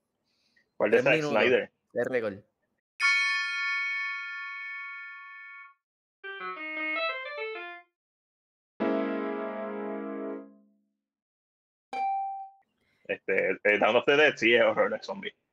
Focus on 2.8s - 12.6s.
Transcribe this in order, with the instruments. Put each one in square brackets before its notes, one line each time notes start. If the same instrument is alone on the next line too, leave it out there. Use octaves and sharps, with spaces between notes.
[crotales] C#6 F6 A6 C#7 D#7
[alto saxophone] G4
F#3
D#4
D#4
E5
C5
D5
A4
F4
[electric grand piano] G#3 A#3 C#4 E4 C5 E5
[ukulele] G5